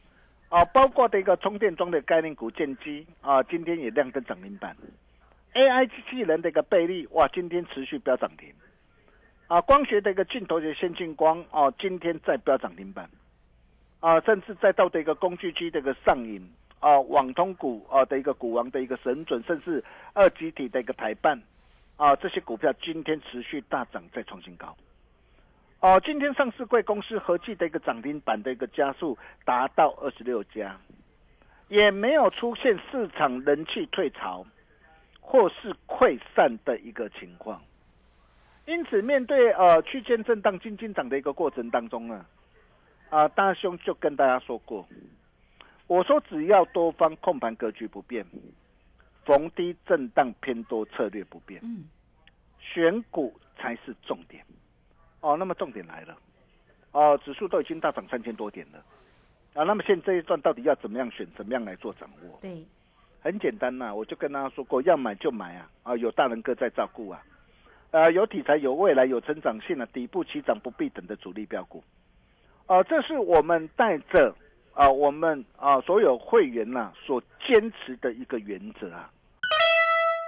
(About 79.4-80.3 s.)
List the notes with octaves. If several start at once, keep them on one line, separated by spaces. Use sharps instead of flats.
F#6
D#5
E5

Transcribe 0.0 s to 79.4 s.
啊包括的一个充电桩的概念股建机啊，今天也亮灯涨停板，AI 机器人的一个倍率哇，今天持续飙涨停。啊，光学的一个镜头的先进光哦，今天再飙涨停板，啊，甚至再到的一个工具机的一个上影啊，网通股啊的一个股王的一个神准，甚至二级体的一个台办啊，这些股票今天持续大涨，再创新高。哦，今天上市贵公司合计的一个涨停板的一个加速达到二十六家，也没有出现市场人气退潮或是溃散的一个情况。因此，面对呃区间震荡、金金涨的一个过程当中呢，啊，大兄就跟大家说过，我说只要多方控盘格局不变，逢低震荡偏多策略不变，嗯，选股才是重点。哦，那么重点来了，哦，指数都已经大涨三千多点了，啊，那么现这一段到底要怎么样选，怎么样来做掌握？对，很简单呐、我就跟大家说过，要买就买啊，啊，有大人哥在照顾啊，呃，有题材、有未来、有成长性的、底部起涨不必等的主力标股，啊、这是我们带着啊、我们啊、所有会员呐、所坚持的一个原则啊。